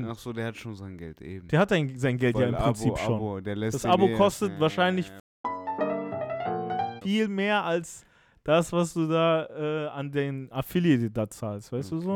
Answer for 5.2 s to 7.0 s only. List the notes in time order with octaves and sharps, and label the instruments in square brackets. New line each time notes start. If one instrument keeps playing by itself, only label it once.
[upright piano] F#2 B5
A5
D3 G3 A#3 D#5
E5
C2 E5
D#5
E5
F5
A#2 F3 A3 F#5
F#5
A#2 G5